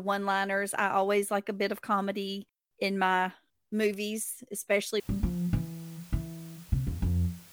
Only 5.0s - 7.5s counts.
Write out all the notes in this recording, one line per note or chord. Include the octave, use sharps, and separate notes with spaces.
G3
F3
E3
E3
C3
E2
F2